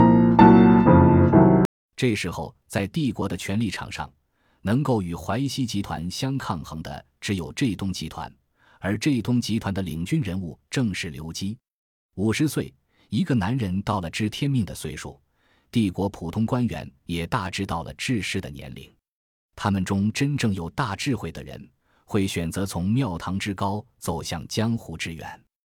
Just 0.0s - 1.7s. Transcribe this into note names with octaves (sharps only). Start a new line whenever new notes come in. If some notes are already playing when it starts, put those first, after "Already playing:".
Already playing: C2 A#2 F3 A#5
C2 A#2 F#3 A5
F#1 F2 C#3 F3
C2 C3 D#3 F#3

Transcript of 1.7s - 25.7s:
这时候，在帝国的权力场上，能够与淮西集团相抗衡的只有浙东集团，而浙东集团的领军人物正是刘基。五十岁，一个男人到了知天命的岁数，帝国普通官员也大致到了治世的年龄。他们中真正有大智慧的人，会选择从庙堂之高走向江湖之远，